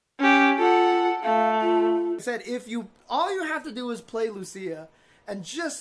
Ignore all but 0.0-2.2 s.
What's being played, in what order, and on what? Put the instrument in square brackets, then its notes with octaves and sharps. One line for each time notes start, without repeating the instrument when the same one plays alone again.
[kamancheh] C#4 G4
[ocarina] F4 [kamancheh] A4 F#5
[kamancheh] A3 [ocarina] F5
[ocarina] F4